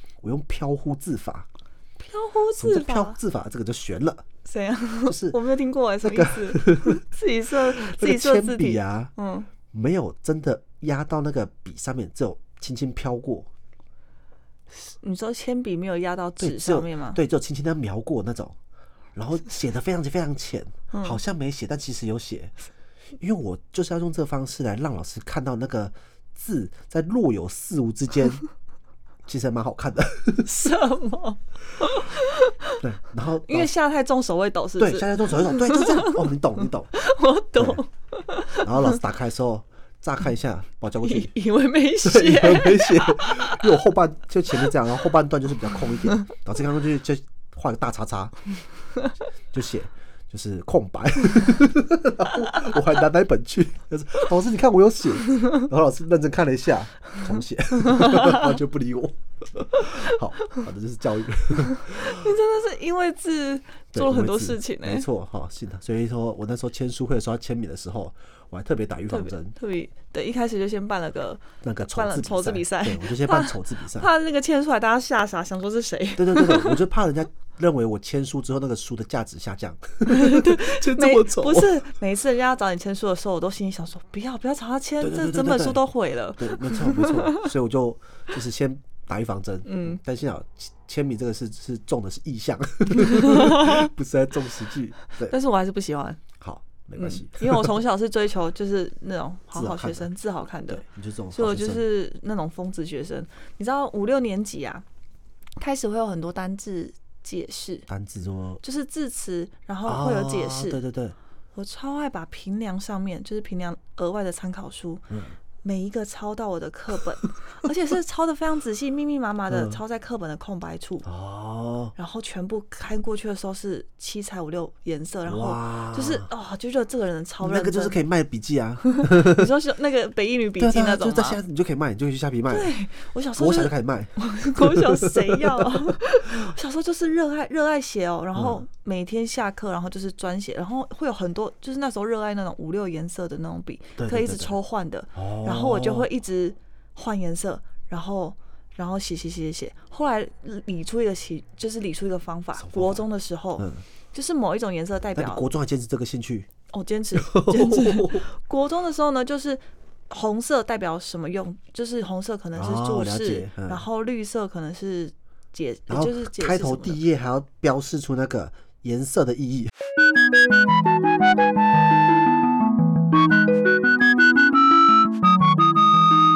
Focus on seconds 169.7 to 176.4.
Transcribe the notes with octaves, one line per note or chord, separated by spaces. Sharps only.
C#5
D#4 F#6
B3 G#6
B4 G#6
G#3 F#6
E3 B5
F#4 A5
D#4 G#5
G#3 F#5
B4 G#5
G#3 A5
D#3
D#4
E4
B3
B3
A3
E3
E3
D#4 C#6
G#3 F#6
B4
F#4 F#6
B3 F#6
B3 G#6
E4 F#6
C#4 F#6
C#4 E6
E4
A3
A3
F#3 D#6
D#3 C#6
E4 D#6
G#3 D#6
E3
D#4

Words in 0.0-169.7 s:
我用飘忽字法。飘忽字法，飘忽字法？这个就悬了，谁啊？就是 我没有听过哎，什么意思？自己设自己那个铅设字，笔啊，嗯，没有真的压到那个笔上面，只有轻轻飘过。你说铅笔没有压到对，纸上面吗？对，只有轻轻的描过那种，然后写的非常非常浅，嗯好像没写，但其实有写。因为我就是要用这个方式来让老师看到那个字在若有似无之间，其实还蛮好看的。什么？对，然后因为下太重手会抖，是不对，是？现在动手会抖，对，就这样。哦，你懂，你懂。我懂，然后老师打开的时候，乍看一下，把我交过去以。为没对，写，以为没写，因为我后半就前面这样，然后后半段就是比较空一点，导致刚刚就就画个大叉叉，就写就是空白，然后我还拿那一本去，就是老师你看我有写，然后老师认真看了一下，重写，完全不理我。好，好的，就是教育，你真的是因为字做了很多事情呢、没错，哈，是的，所以说我那时候签书会的时候要签名的时候，我还特别打预防针，特别对，一开始就先办了个那个丑办了字比赛。对，我就先办丑字比赛，怕那个签出来大家吓傻，想说是谁。对对对对，我就怕人家认为我签书之后那个书的价值下降，签这每么丑，不是每一次人家要找你签书的时候，我都心里想说不要不要找他签，这整本对。书都毁了。对，没错没错，所以我就就是先打预防针，嗯，但幸好签签名这个是是中的是意向，不是在中实际，对，但是我还是不喜欢，好，没关系，因为我从小是追求就是那种 好好学生，字好看的。对，，你就这种所以我就是那种疯子学生。你知道五六年级啊，开始会有很多单字解释，单字说就是字词，然后会有解啊释。对对对，我超爱把平梁上面就是平梁额外的参考书，嗯每一个抄到我的课本，而且是抄的非常仔细，密密麻麻的嗯抄在课本的空白处。哦，然后全部看过去的时候是七彩五六颜色，然后就是哦，就觉得这个人超认真。那个就是可以卖笔记啊，你说是那个北一女笔记那种吗就在现？在你就可以卖，你就可以去下皮卖，对，我小时候国就是小就开始卖，我小谁要啊？小时候就是热爱热爱写哦，然后嗯每天下课，然后就是专写，然后会有很多，就是那时候热爱那种五六颜色的那种笔，可以一直抽换的，哦然后我就会一直换颜色，然后。然后写写写写写，后来理出一个写，就是理出一个方法国中的时候，嗯，就是某一种颜色代表国中还坚持这个兴趣？哦，坚持坚持。国中的时候呢，就是红色代表什么用？就是红色可能是哦注释然后绿色可能是解，就是开头第一页还要标示出那个颜色的意义。